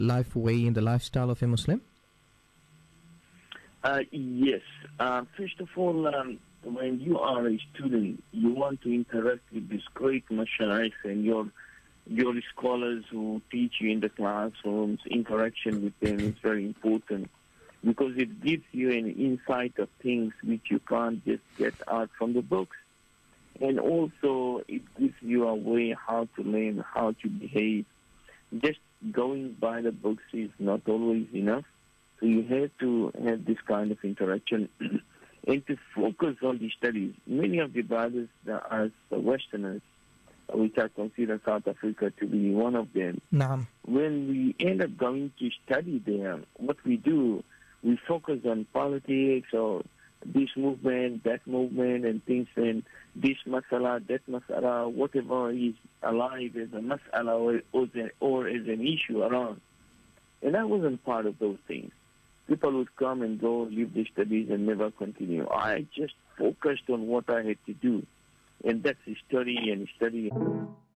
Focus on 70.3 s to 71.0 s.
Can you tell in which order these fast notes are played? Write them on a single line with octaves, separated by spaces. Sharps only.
C3 A3 E3 G#3